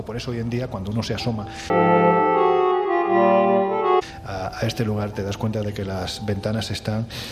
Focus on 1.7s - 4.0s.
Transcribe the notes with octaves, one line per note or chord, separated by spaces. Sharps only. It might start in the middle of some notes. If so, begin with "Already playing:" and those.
Already playing: G#2 F3 G4 A4
F#4 G#4
G4
G#4
F4 G4
G#4
A#2 G3 F4 G4
A4
F#4 G#4